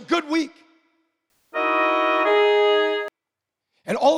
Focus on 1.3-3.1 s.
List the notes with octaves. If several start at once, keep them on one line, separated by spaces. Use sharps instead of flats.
D#4 E4 F#4 A#4 D#5
D#4 G#4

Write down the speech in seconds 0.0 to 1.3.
good week.